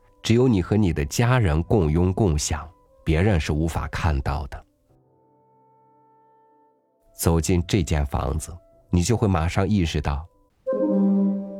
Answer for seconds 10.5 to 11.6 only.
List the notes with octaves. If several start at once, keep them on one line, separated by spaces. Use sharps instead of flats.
C5
G#3
D#4
G3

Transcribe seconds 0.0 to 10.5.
只有你和你的家人共拥共享，别人是无法看到的。走进这间房子。你就会马上意识到，